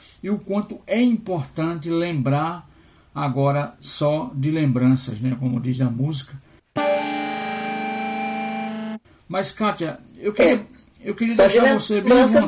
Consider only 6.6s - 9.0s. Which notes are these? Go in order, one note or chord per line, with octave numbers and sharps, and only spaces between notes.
A3 D4 G#4 G5